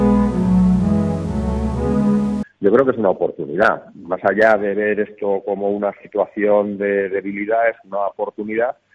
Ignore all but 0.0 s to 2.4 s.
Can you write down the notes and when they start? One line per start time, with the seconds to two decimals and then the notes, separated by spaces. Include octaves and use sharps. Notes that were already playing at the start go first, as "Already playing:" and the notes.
Already playing: B1 B2 G#3 B3
0.33 B1 A2 F#3 A3
0.81 F#1 F#2 C#3 E3 G#3
1.28 C#2 B2 F#3 A3
1.76 D2 C#3 G#3 B3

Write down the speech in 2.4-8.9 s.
Yo creo que es una oportunidad. Más allá de ver esto como una situación de debilidad, es una oportunidad